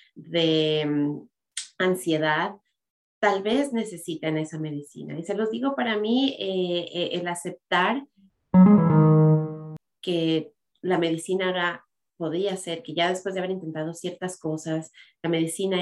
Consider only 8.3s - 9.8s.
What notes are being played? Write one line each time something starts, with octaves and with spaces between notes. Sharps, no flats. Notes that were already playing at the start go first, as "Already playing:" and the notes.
F#3
G#3
E3
D#3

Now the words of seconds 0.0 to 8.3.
de em, ansiedad tal vez necesitan esa medicina. Y se los digo para mí, eh, eh, el aceptar